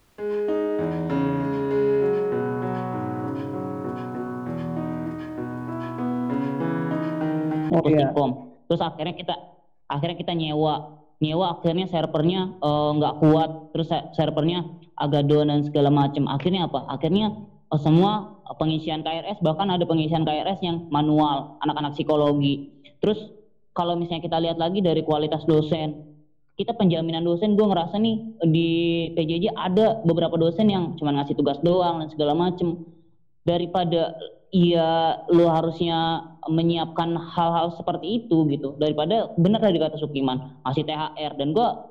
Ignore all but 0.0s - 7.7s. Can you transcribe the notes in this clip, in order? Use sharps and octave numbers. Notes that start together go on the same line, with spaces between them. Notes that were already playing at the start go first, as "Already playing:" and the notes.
G#3
D#4
E2
C#3
G#3
G#3
F#3
B2
F#3
G#2
C#3
F#3
B2
B2
E2
D#4
D#4
B2
E4
B3
C#3
E3
D#4
D#3
D#3